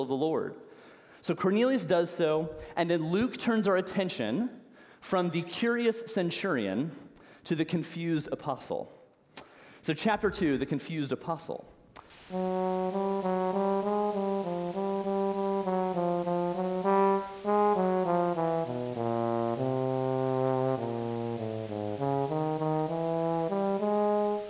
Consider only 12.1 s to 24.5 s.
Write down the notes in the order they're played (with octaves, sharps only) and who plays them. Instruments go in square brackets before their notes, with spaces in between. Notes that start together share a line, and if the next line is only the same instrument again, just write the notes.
[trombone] F#3
G3
F#3
G3
G#3
G3
F3
G3
G3
G3
F#3
F3
F3
F#3
G3
G#3
F#3
F3
E3
B2
A#2
C3
A#2
A2
G#2
C#3
D#3
D#3
E3
G3
G#3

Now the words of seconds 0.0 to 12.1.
of the Lord. So Cornelius does so, and then Luke turns our attention from the curious centurion to the confused apostle. So, chapter two, the confused apostle.